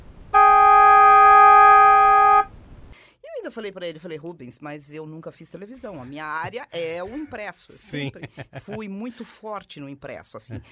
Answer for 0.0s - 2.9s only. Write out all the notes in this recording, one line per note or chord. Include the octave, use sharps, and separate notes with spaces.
G#4 G5 G#5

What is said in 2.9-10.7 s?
E eu ainda falei para ele, falei, Rubens, mas eu nunca fiz televisão. A minha área é o impresso. Sim. Sempre fui muito forte no impresso, assim.